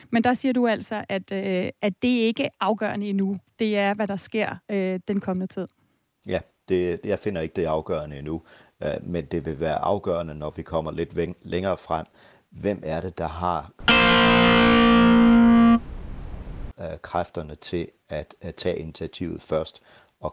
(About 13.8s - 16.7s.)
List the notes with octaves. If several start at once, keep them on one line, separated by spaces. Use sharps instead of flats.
A#3 C5